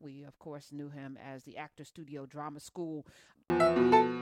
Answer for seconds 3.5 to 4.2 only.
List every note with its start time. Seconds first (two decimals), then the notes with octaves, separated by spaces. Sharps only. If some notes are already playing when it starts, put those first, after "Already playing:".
Already playing: E2 F3
3.60 E5
3.76 B2
3.92 A4 A5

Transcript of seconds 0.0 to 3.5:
We, of course, knew him as the actor studio drama school,